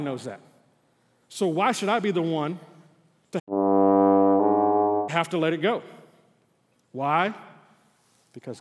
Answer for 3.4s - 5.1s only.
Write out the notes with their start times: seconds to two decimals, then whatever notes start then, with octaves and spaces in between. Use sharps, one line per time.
3.51 G2
4.40 G#2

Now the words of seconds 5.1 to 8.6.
have to let it go? Why? Because